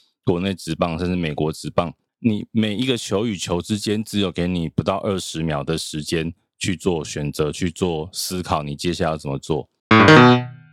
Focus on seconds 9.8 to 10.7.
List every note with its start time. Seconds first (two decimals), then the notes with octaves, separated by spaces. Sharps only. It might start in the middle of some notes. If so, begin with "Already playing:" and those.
9.91 A2
9.99 G2
10.08 D#3
10.16 B2